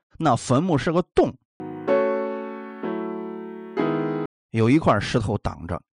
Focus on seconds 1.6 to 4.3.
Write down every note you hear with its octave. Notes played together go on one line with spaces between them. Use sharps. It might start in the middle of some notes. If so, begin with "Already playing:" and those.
Already playing: G#2 D#3 F#3 B3
A3 C#4 F#4 A4 C#5
F#3 A3 E4
D#3 G#3 B3 E4 G#4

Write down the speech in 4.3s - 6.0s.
有一块石头挡着。